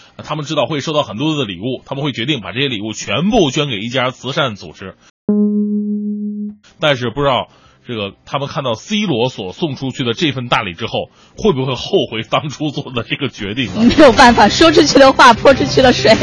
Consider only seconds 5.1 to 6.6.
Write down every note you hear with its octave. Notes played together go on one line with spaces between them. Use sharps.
G#3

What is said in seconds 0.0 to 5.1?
他们知道会收到很多的礼物，他们会决定把这些礼物全部捐给一家慈善组织。